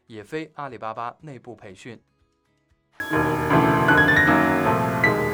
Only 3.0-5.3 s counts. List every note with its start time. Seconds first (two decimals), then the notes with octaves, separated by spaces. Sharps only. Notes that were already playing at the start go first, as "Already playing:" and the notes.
Already playing: G#6
3.10 E1 D#2 D#3
3.50 E1 D2 C#3 E3 A3
3.88 F1 D#2 D3 F3 F#6
3.97 G#6
4.08 A6
4.16 A#6
4.27 F#2 D#3 F#3 A#3
4.65 C2 A#2 F3 A3
5.03 E1 D#2 D#3 G#3 B6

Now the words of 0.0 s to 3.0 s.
也非阿里巴巴内部培训。